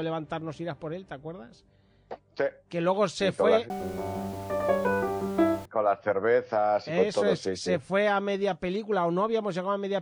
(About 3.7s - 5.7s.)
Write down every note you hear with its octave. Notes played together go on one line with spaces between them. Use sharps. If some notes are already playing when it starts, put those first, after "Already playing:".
Already playing: G3 F#5
F#2
G2
G3
G2
G2 D5
D5
G3 C#5
G2 B4
G2 G4
G3
G2 E4